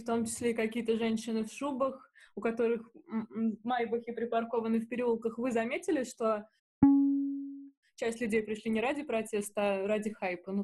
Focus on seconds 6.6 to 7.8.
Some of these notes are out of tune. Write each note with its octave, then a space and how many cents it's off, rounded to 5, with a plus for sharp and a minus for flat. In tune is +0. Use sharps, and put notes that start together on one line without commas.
C#4 +5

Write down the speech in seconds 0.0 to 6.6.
том числе какие-то женщины в шубах, у которых майбахи припаркованы в переулках. Вы заметили, что